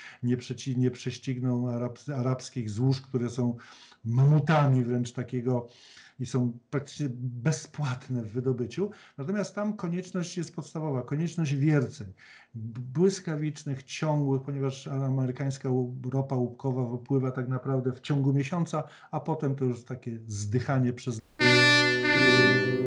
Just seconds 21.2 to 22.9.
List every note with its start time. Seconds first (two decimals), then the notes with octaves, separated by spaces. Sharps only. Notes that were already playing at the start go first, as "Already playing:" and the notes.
21.40 B2 D4
22.04 D4
22.14 C3
22.25 B2
22.36 G#2